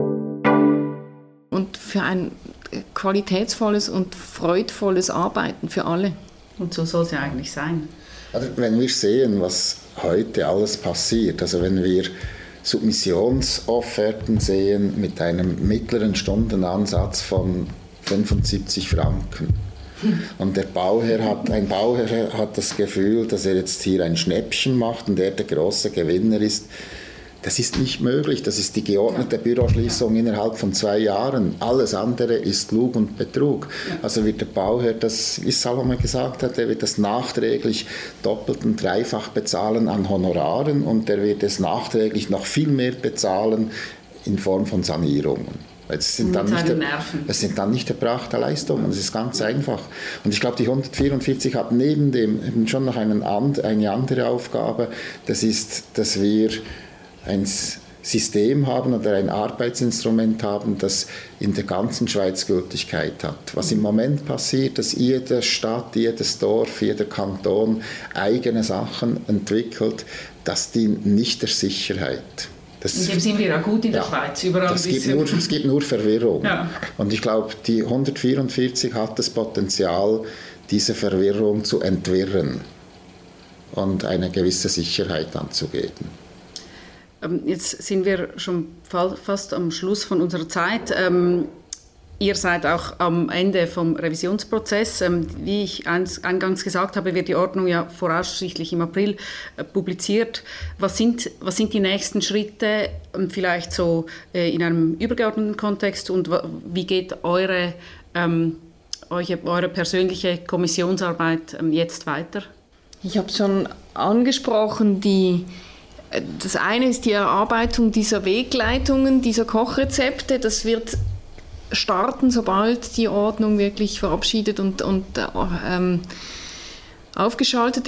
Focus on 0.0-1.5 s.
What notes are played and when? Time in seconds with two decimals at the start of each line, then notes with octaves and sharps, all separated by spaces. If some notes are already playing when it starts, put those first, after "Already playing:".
Already playing: D3 A3 D4 G4 B4
0.45 D3 A3 D4 G4 B4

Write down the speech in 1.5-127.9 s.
und für ein qualitätsvolles und freudvolles Arbeiten für alle. Und so soll es ja eigentlich sein. Wenn wir sehen, was heute alles passiert, also wenn wir Submissionsofferten sehen mit einem mittleren Stundenansatz von 75 Franken. Und der Bauherr hat, ein Bauherr hat das Gefühl, dass er jetzt hier ein Schnäppchen macht und er der große Gewinner ist. Das ist nicht möglich. Das ist die geordnete Büroschließung innerhalb von zwei Jahren. Alles andere ist Lug und Betrug. Also wird der Bauherr das, wie Salome gesagt hat, er wird das nachträglich doppelt und dreifach bezahlen an Honoraren und er wird es nachträglich noch viel mehr bezahlen in Form von Sanierungen. Es sind, dann nicht, es sind dann nicht erbrachte Leistungen, das ist ganz einfach. Und ich glaube, die 144 hat neben dem schon noch einen, eine andere Aufgabe, das ist, dass wir ein System haben oder ein Arbeitsinstrument haben, das in der ganzen Schweiz Gültigkeit hat. Was im Moment passiert, dass jede Stadt, jedes Dorf, jeder Kanton eigene Sachen entwickelt, das dient nicht der Sicherheit. Das, in dem sind wir auch gut in der ja, Schweiz, überall das gibt nur, Es gibt nur Verwirrung. Ja. Und ich glaube, die 144 hat das Potenzial, diese Verwirrung zu entwirren und eine gewisse Sicherheit anzugeben. Ähm, jetzt sind wir schon fast am Schluss von unserer Zeit. Ähm, ihr seid auch am Ende vom Revisionsprozess. Ähm, wie ich eingangs gesagt habe, wird die Ordnung ja voraussichtlich im April äh, publiziert. Was sind, was sind die nächsten Schritte, vielleicht so äh, in einem übergeordneten Kontext und wie geht eure, eure persönliche Kommissionsarbeit jetzt weiter? Ich habe schon angesprochen, die das eine ist die Erarbeitung dieser Wegleitungen, dieser Kochrezepte. Das wird starten, sobald die Ordnung wirklich verabschiedet und, und ähm, aufgeschaltet